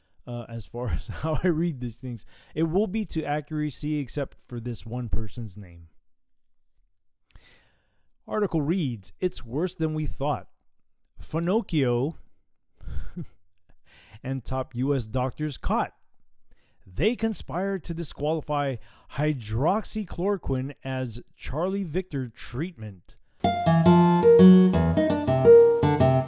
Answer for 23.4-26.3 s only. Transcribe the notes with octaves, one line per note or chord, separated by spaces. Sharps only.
F5
E3
F3
A#4
F#3
E2
D#4
D4
C3
A#4
D3
C3